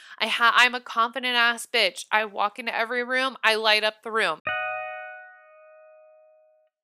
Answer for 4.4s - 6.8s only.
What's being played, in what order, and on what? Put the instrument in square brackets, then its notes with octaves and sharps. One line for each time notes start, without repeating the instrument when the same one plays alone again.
[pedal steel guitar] D#5 F#5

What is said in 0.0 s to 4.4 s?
I ha- i'm a confident ass bitch. I walk into every room. I light up the room.